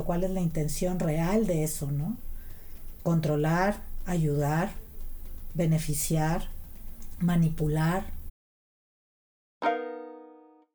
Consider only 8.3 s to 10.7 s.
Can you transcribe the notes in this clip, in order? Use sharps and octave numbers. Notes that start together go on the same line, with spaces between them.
B3 D#4 A#4 F5